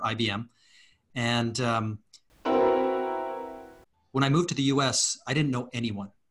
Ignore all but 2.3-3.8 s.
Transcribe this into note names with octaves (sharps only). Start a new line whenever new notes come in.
C4 E4 F#4 A#4 B4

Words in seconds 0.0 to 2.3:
IBM. And um,